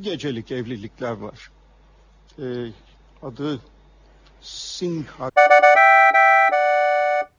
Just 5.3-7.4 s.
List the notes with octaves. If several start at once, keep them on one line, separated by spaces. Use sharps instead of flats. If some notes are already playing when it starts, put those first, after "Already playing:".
D5 F#5
D5 F#5
D5 F#5
E5 G5
E5 G5
D5 F#5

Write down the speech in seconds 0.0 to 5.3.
gecelik evlilikler var. Ee, adı Singha